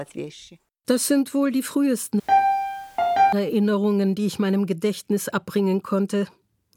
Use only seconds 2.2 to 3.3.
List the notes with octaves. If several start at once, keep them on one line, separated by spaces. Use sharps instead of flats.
G5
F5
G5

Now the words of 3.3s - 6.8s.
Erinnerungen, die ich meinem Gedächtnis abbringen konnte.